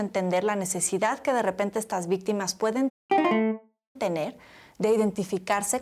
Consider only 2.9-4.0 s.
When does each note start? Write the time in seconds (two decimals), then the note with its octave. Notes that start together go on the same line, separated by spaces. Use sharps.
3.11 G4
3.18 D#4
3.24 F4
3.31 A3